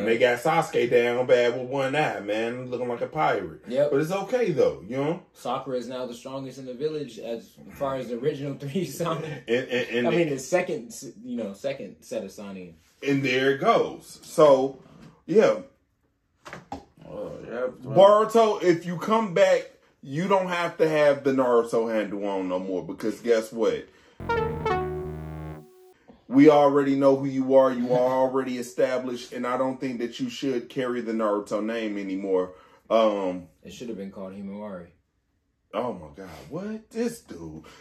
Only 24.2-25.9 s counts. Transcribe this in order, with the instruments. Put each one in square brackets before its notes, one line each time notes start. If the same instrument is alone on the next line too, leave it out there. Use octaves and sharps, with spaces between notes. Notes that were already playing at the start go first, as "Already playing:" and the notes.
Already playing: [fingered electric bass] F1
[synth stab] A#4
[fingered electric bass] D#2 [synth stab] A4
[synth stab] A4
[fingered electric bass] D#2 [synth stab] F#4
[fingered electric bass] D#2